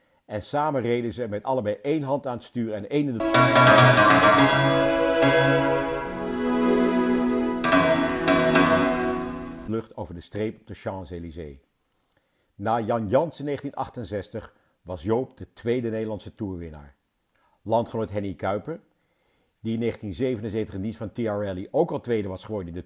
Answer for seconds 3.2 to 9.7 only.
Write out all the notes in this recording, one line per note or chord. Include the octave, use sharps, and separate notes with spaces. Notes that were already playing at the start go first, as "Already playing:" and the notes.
Already playing: C#4 E4 C#5
B2
B2
G#2
B2
G#2
F#2
G#2
C#3 C#4 E4 B4
C#3
F#3 B3 E4 G#4 B4
E2
F#2 E3 B3 F#4
F#2
F#2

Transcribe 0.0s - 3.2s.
En samen reden ze met allebei één hand aan het stuur en één in de